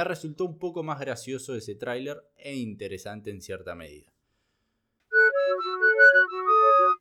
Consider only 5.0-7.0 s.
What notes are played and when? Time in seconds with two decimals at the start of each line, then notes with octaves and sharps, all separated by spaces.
5.12 A4 F#6
5.30 C#5
5.35 E6
5.45 F#4
5.57 E6
5.62 F#4
5.79 A4 F#6
5.95 C#5 F#6
6.11 F#4 F#6
6.28 F#4 E6
6.45 A4 D#6
6.62 C#5
6.77 F#4